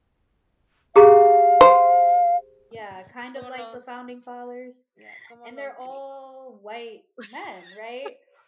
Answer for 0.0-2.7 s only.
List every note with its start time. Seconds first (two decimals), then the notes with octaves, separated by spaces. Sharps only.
0.96 G4 G#4 F5 A#5
1.61 C5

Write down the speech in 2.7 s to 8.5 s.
Yeah, kind of like the founding fathers. Yeah, and they're all white men, right?